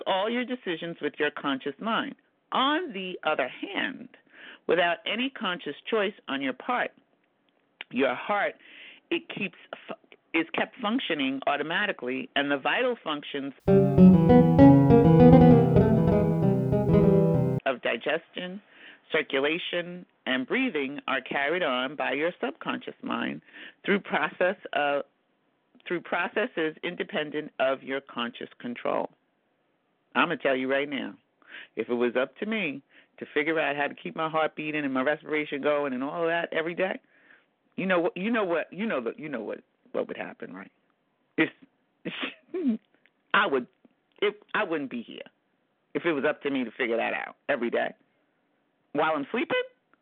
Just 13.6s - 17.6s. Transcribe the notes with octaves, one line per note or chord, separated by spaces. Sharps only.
C#3 G3
F#3
E3
B3
C#3 C#4
A#3
E3
B3
C4
B3
C3 A#3
G#3
A3
E3
A3
G#3
C3 G3
G#3
E3 G#3
G3
C3